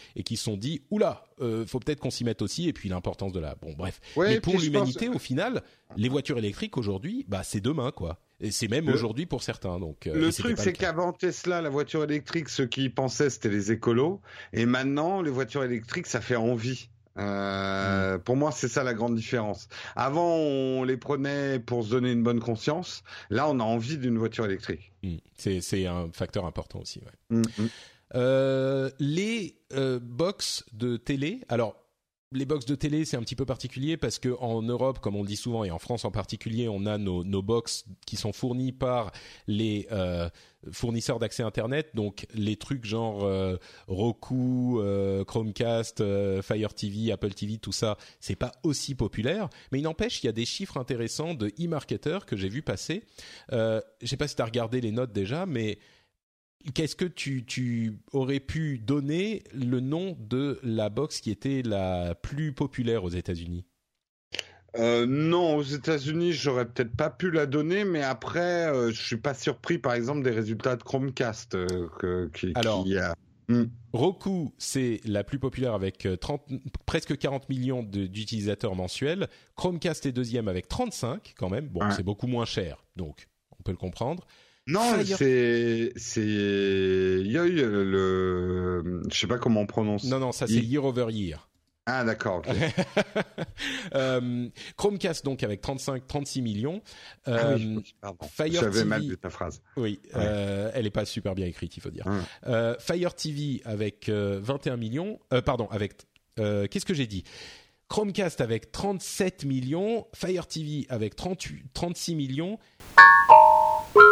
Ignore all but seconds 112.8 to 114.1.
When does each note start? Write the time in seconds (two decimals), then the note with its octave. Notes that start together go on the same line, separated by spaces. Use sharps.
112.98 A#5 C#6 F#6 G#6 A6
113.29 D#5 A5 A#5 C6
113.96 G#4 C6 E6 F6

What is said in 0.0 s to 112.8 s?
et qui se sont dit oula, euh, faut peut-être qu'on s'y mette aussi. Et puis l'importance de la, bon bref. Mais pour l'humanité, au final, les voitures électriques aujourd'hui, bah c'est demain quoi. Et c'est même aujourd'hui pour certains. Donc euh, le truc, c'est qu'avant Tesla, la voiture électrique, ceux qui pensaient c'était les écolos, et maintenant les voitures électriques, ça fait envie. Euh, Pour moi, c'est ça la grande différence. Avant, on les prenait pour se donner une bonne conscience. Là, on a envie d'une voiture électrique. Mm. C'est un facteur important aussi. Ouais. Mm, mm. Euh, les euh, box de télé. Alors, les box de télé, c'est un petit peu particulier parce que en Europe, comme on le dit souvent, et en France en particulier, on a nos, nos box qui sont fournis par les euh, fournisseurs d'accès Internet, donc les trucs genre euh, Roku, euh, Chromecast, euh, Fire TV, Apple TV, tout ça, c'est pas aussi populaire. Mais il n'empêche, il y a des chiffres intéressants de e-marketer que j'ai vu passer. Euh, je sais pas si tu as regardé les notes déjà, mais Qu'est-ce que tu, tu aurais pu donner le nom de la box qui était la plus populaire aux États-Unis? Euh, non, aux États-Unis, j'aurais peut-être pas pu la donner, mais après, euh, je suis pas surpris, par exemple, des résultats de Chromecast euh, que, qui, Alors, a. Hmm. Roku, c'est la plus populaire avec 30, presque 40 millions d'utilisateurs mensuels. Chromecast est deuxième avec 35 quand même. Bon, c'est beaucoup moins cher, donc on peut le comprendre. Non, c'est c'est a eu le je sais pas comment on prononce. Non non, ça c'est year over year. Ah d'accord. euh, Chromecast donc avec 35 36 millions. Euh, ah oui, pardon. Fire J'avais mal de ta phrase. Oui, euh, elle est pas super bien écrite, il faut dire. Euh, Fire TV avec 21 euh, millions. Euh, pardon, avec qu'est-ce que j'ai dit? Chromecast avec 37 millions, Fire TV avec 38, 36 millions